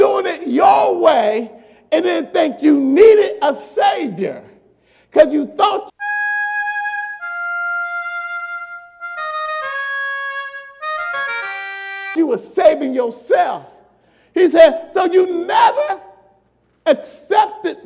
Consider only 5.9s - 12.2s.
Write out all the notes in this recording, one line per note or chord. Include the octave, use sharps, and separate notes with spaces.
G#5
F5
F5
D#5
D#5
D#5
C#5
D#5
F5
C#5
A#4
G4